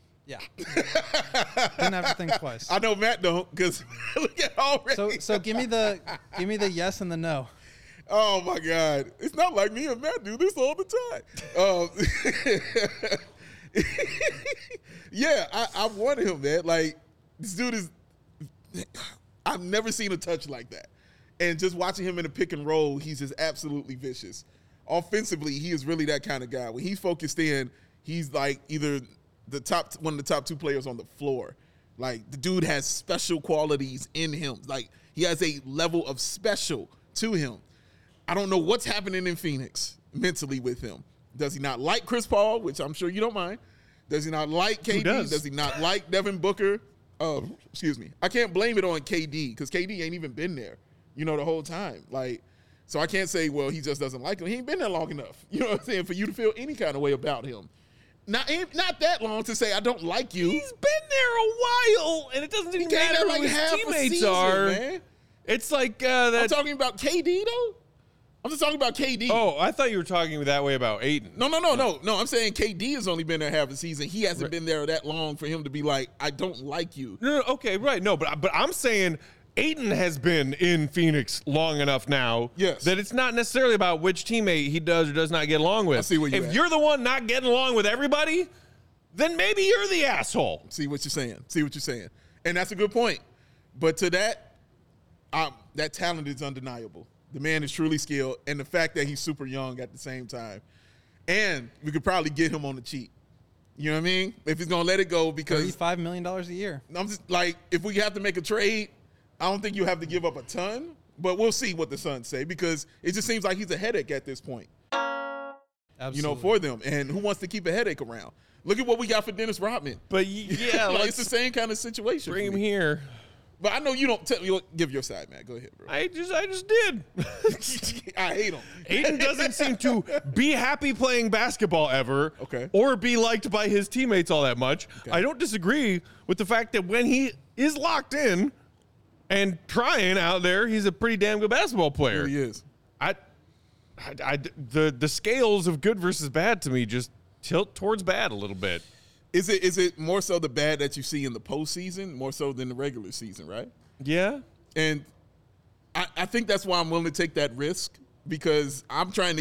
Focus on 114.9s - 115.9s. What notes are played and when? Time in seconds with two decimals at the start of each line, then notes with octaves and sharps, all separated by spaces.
114.92 A#3 C#4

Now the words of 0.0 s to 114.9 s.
Yeah. Didn't have to think twice. I know Matt don't because look at already. So so give me the give me the yes and the no. oh my God, it's not like me and Matt do this all the time. Um, yeah, I, I want him, man. Like this dude is. I've never seen a touch like that, and just watching him in a pick and roll, he's just absolutely vicious. Offensively, he is really that kind of guy. When he's focused in, he's like either the top one of the top two players on the floor. Like the dude has special qualities in him. Like he has a level of special to him. I don't know what's happening in Phoenix mentally with him. Does he not like Chris Paul, which I'm sure you don't mind? Does he not like KD? does? he not like Devin Booker? Uh, excuse me. I can't blame it on KD because KD ain't even been there, you know, the whole time. Like, so I can't say, well, he just doesn't like him. He ain't been there long enough, you know what I'm saying, for you to feel any kind of way about him. Not not that long to say I don't like you. He's been there a while, and it doesn't even He matter there who like his half a teammates season, are. man. It's like uh, that. I'm talking about KD though. I'm just talking about KD. oh, I thought you were talking that way about Ayton. No, no, no, no, no. I'm saying KD has only been there half a season. He hasn't been there that long for him to be like, I don't like you. No, no, okay, right. No, but but I'm saying Ayton has been in Phoenix long enough now Yes. that it's not necessarily about which teammate he does or does not get along with. I see where you're if at. you're the one not getting along with everybody, then maybe you're the asshole. See what you're saying. See what you're saying. And that's a good point. But to that, um, that talent is undeniable. The man is truly skilled, and the fact that he's super young at the same time, and we could probably get him on the cheap. You know what I mean? If he's gonna let it go, because Thirty-five million dollars a year. I'm just like, if we have to make a trade, I don't think you have to give up a ton, but we'll see what the Suns say because it just seems like he's a headache at this point.